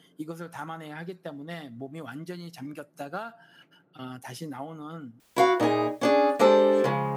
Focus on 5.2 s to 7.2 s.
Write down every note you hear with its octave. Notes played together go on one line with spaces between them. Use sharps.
E4 F#4 F5
A#2 D#4 E4 F#4 G#4
C#4 D4 G#4
G#3 D4 G4 A4 C5
C#3 F3 G#3